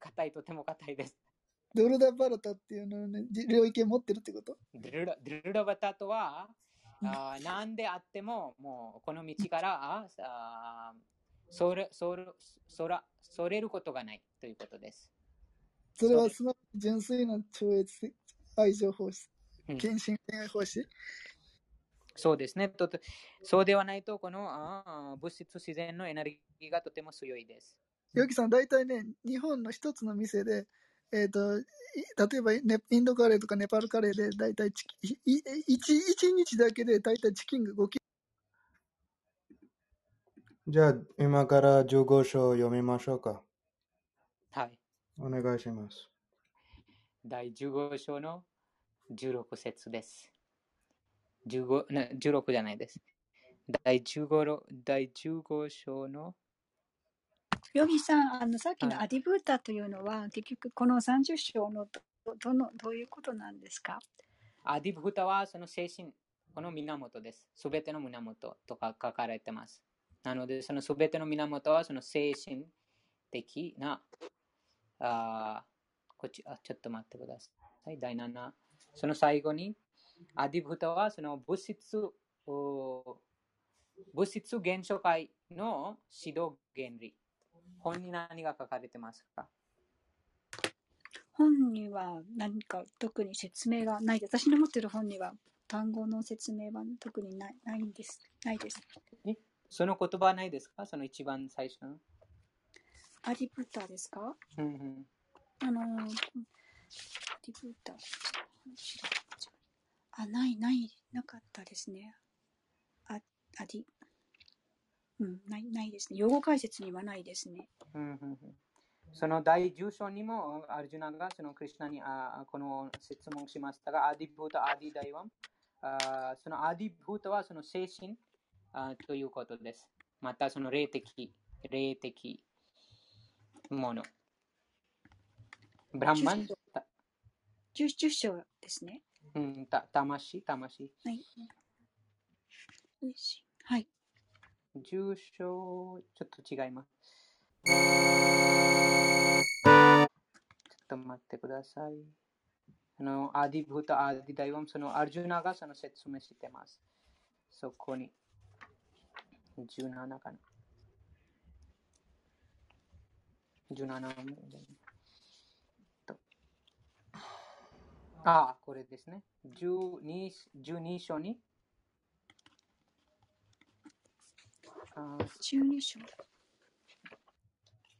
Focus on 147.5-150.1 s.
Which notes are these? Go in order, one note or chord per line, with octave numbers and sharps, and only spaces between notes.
C#3 F3 C#7
D3 B3 B4 D5 A#5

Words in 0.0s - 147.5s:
硬い、とても硬いです。ドルダバラタっていうのをね、じ領域を持ってるってこと？ドゥルラドゥルラバタとは、あー何であっても、もうこの道からあーそれそれそらそれることがないということです。それはすなわち純粋な超越的愛情奉仕、うん献身恋愛奉仕？そうですね。とてそうではないと、このあー物質自然のエネルギーがとても強いです。ヨギさん、大体ね、日本の一つの店で、えっ、と、い 例えばネインドカレーとかネパールカレーで、大体チキいい一一日だけで大体チキンが5キ じゃあ、今から15章を読みましょうか。はい。お願いします。第15章の 16節です。15な16じゃないです。第 15, ろ第15章の ヨギさん、あの、さっきのはいアディブータというのは、結局この30章の どどのどういうことなんですか？アディブフタはその精神、この源です。すべての源とか書かれてます。なので、そのすべての源はその精神的な、あーこっちあ、ちょっと待ってください。第7。その最後に、アディブタはその物質、お物質現象界の指導原理。本に何が書かれてますか？本には何か特に説明がないです。私の持ってる本には単語の説明は特にないないんです。ないです。え？その言葉はないですか？その一番最初の？アディブータですか？うんうんあのー、アディブータ。あ、ない、ない、なかったですね。あ、アディ、うん、ない、ないですね。用語解説にはないですね。うんうんうん その第10章にもアルジュナがそのクリュナにあこの質問しましたが、アディブータ、アディダイワン。あそのアディブータはその精神あということです。またその霊的、霊的もの。ブランマン、た十十章ですね。うん、た魂、魂。はい。はい。10章、ちょっと違います。